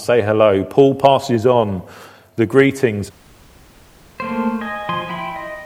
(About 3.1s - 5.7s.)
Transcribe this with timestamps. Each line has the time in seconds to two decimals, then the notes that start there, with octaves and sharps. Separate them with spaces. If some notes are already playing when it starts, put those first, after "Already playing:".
4.20 A3 A#3 C5
4.61 D#5 G#5
4.89 F3 G#5 C6
5.09 E4 E5 G5 B5 C6
5.36 D#5